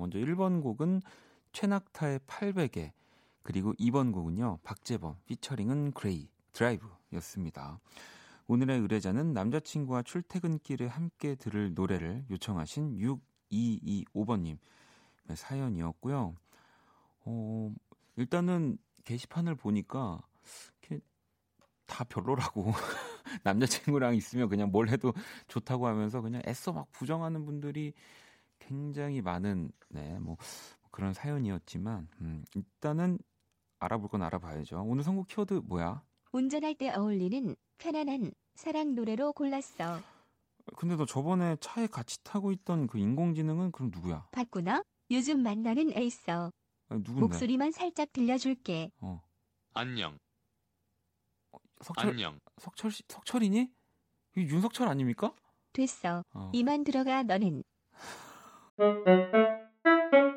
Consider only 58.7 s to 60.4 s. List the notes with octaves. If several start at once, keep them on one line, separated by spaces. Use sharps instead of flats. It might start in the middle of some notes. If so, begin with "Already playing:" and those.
G#3
F#3
A3
E4
C#4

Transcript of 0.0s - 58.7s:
먼저 1번 곡은 최낙타의 800에, 그리고 2번 곡은요, 박재범, 피처링은 그레이, 드라이브 였습니다. 오늘의 의뢰자는 남자친구와 출퇴근길에 함께 들을 노래를 요청하신 6 225번님 사연이었고요. 어, 일단은 게시판을 보니까 이렇게 다 별로라고 남자친구랑 있으면 그냥 뭘 해도 좋다고 하면서 그냥 애써 막 부정하는 분들이 굉장히 많은 네, 뭐 그런 사연이었지만 음, 일단은 알아볼 건 알아봐야죠. 오늘 선곡 키워드 뭐야? 운전할 때 어울리는 편안한 사랑 노래로 골랐어. 근데 너 저번에 차에 같이 타고 있던 그 인공지능은 그럼 누구야? 봤구나? 요즘 만나는 에이서. 아니, 누군데? 목소리만 살짝 들려줄게. 어. 안녕, 석철 안녕. 석철 씨 석철이니? 이 윤석철 아닙니까? 됐어. 어. 이만 들어가 너는.